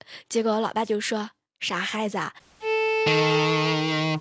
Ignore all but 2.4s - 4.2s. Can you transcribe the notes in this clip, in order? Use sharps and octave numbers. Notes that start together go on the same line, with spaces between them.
A4
D#3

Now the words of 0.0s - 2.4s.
结果我老爸就说。傻孩子，